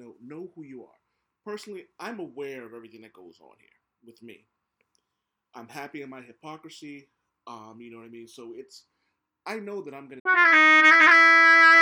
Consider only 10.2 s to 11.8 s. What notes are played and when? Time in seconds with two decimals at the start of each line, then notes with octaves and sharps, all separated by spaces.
10.27 F#4
10.36 F4
10.45 E4
10.53 D#4
10.82 D#4
10.91 E4
11.00 D#4
11.07 F4
11.11 E4